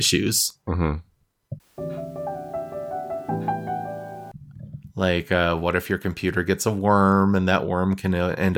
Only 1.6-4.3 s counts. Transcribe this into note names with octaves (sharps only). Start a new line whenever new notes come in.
D2 C3 E3 D5
E5
D5
G5
F#5
E5
D5
F#5
E5
A2 E3 G3 B3 D4 G5
G5
F#5
D5